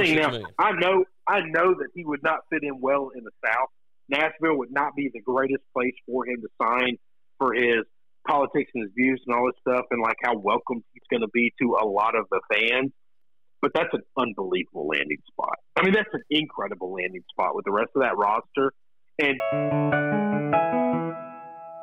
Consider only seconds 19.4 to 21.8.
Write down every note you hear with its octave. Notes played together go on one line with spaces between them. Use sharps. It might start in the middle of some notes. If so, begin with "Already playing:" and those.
Already playing: C#5 E5
D3
D3
D3 D5 F#5
G#3
D3
E3 E5 G#5
B3
E3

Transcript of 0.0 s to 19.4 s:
thing now. I know I know that he would not fit in well in the South. Nashville would not be the greatest place for him to sign for his politics and his views and all this stuff and like how welcome he's going to be to a lot of the fans. But that's an unbelievable landing spot. I mean, that's an incredible landing spot with the rest of that roster and